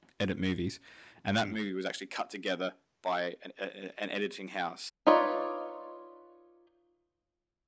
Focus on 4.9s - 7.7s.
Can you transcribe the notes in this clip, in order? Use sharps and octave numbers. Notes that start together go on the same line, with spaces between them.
D#4 F4 B4 C#5 D5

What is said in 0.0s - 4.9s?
edit movies, and that movie was actually cut together by an, an editing house.